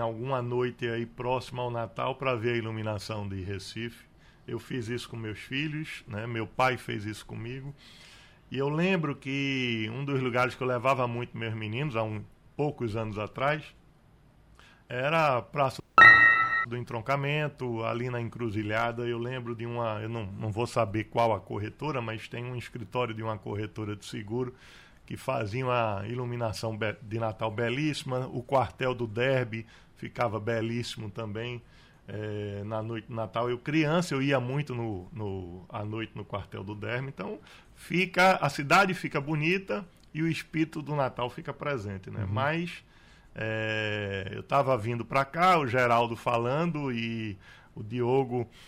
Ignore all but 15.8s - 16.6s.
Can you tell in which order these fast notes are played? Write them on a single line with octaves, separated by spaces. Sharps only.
E6 A#6 B6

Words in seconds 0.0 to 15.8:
alguma noite aí próxima ao Natal para ver a iluminação de Recife. Eu fiz isso com meus filhos, né? Meu pai fez isso comigo. E eu lembro que um dos lugares que eu levava muito meus meninos, há um, poucos anos atrás, era a Praça